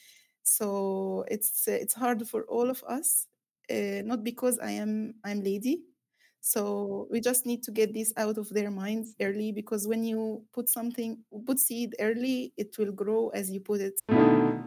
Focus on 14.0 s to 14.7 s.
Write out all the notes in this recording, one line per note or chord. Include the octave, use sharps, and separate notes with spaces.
B2 D3 D#3 A3 E4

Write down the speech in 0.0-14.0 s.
So it's it's hard for all of us, uh, not because I am I'm lady, so we just need to get this out of their minds early because when you put something, put seed early, it will grow as you put it.